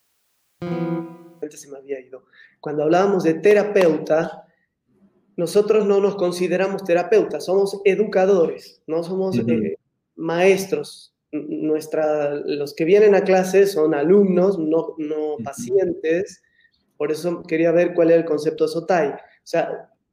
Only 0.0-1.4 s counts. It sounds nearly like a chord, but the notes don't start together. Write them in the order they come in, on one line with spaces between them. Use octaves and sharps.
F3 E3 B3